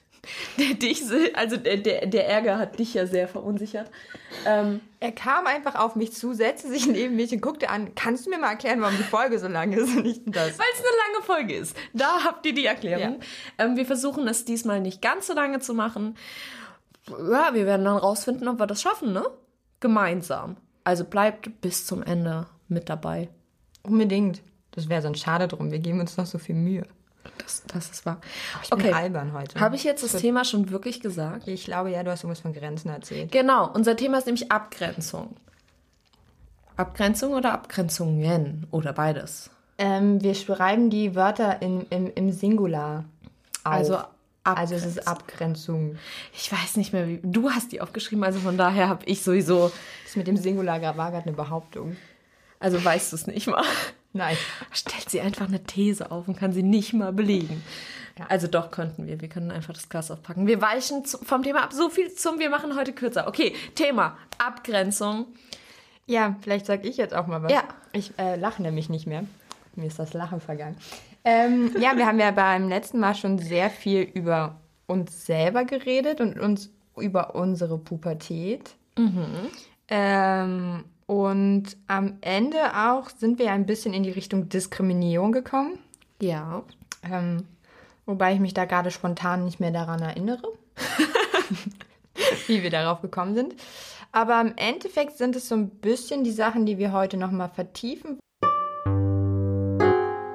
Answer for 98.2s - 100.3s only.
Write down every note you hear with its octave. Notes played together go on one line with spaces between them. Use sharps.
D5
G2
C4 F#4 G#4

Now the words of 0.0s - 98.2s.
Der, dich, also der, der, der Ärger hat dich ja sehr verunsichert. Ähm, Er kam einfach auf mich zu, setzte sich neben mich und guckte an, kannst du mir mal erklären, warum die Folge so lang ist und nicht das? Weil es eine lange Folge ist. Da habt ihr die Erklärung. Ähm, wir versuchen es diesmal nicht ganz so lange zu machen. Ja, wir werden dann rausfinden, ob wir das schaffen, ne? Gemeinsam. Also bleibt bis zum Ende mit dabei. Unbedingt. Das wäre sonst schade drum. Wir geben uns noch so viel Mühe. Das, das ist wahr. Ich bin albern heute. Habe ich jetzt das Thema schon wirklich gesagt? Ich glaube, ja, du hast irgendwas von Grenzen erzählt. Genau, unser Thema ist nämlich Abgrenzung. Abgrenzung oder Abgrenzungen oder beides? Ähm, wir schreiben die Wörter in, im, im Singular auf. Also also es ist Abgrenzung. Ich weiß nicht mehr, wie. Du hast die aufgeschrieben, also von daher habe ich sowieso. Das mit dem Singular war gerade eine Behauptung. Also weißt du es nicht mal. Nein. Stellt sie einfach eine These auf und kann sie nicht mal belegen. Ja. Also doch könnten wir. Wir können einfach das Glas aufpacken. Wir weichen vom Thema ab. So viel zum, wir machen heute kürzer. Okay, Thema Abgrenzung. Ja, vielleicht sage ich jetzt auch mal was. Ja. Ich äh, lache nämlich nicht mehr. Mir ist das Lachen vergangen. Ähm, ja, wir haben ja beim letzten Mal schon sehr viel über uns selber geredet und uns über unsere Pubertät. Ähm, und am Ende auch sind wir ein bisschen in die Richtung Diskriminierung gekommen. Ja. Ähm, wobei ich mich da gerade spontan nicht mehr daran erinnere, wie wir darauf gekommen sind. Aber im Endeffekt sind es so ein bisschen die Sachen, die wir heute nochmal vertiefen